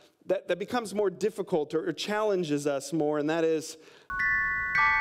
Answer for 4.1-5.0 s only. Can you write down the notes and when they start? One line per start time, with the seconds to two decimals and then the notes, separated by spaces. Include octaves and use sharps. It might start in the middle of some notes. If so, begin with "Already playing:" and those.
Already playing: C#6 F#6
4.19 A6 B6
4.75 A5 D6 G6 B6 C#7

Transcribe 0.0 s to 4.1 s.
that, that becomes more difficult or, or challenges us more, and that is